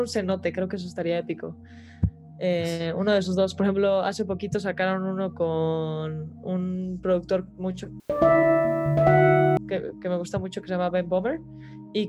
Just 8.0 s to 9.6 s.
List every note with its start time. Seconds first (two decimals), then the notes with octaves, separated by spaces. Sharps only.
8.10 D5
8.22 D3 E4 E5
8.43 E4
8.64 A#3
8.86 D3
8.97 E5
9.07 D3 F#4 F#5
9.28 E4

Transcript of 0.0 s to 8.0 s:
un cenote, creo que eso estaría épico. Eh, uno de esos dos, por ejemplo, hace poquito sacaron uno con un productor mucho,